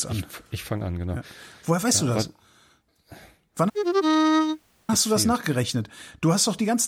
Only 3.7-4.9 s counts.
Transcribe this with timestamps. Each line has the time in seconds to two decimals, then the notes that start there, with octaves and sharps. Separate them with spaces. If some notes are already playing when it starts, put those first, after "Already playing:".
3.75 G#4
3.84 F4
3.93 G4
4.02 D#4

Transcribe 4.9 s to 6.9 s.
hast du das nachgerechnet? Du hast doch die ganze